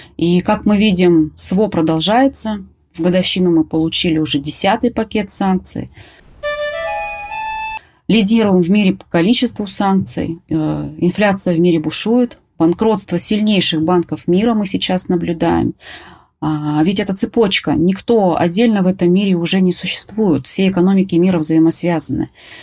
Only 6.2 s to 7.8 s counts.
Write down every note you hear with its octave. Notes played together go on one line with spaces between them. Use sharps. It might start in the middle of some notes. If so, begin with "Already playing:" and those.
D5
D5
E5
G#5
A5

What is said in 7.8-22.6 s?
Лидируем в мире по количеству санкций. Э, инфляция в мире бушует. Банкротство сильнейших банков мира мы сейчас наблюдаем. А, ведь это цепочка. Никто отдельно в этом мире уже не существует. Все экономики мира взаимосвязаны.